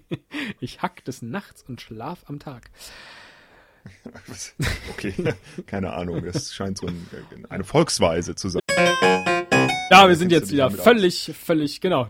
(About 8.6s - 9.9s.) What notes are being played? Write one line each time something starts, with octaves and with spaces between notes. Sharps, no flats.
C#5
F3
C5
F#2 G#5
F3
C2 G#5
F#5